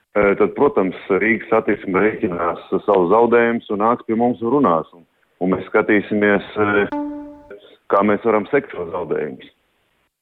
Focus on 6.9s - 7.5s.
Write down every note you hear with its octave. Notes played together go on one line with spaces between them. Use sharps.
D4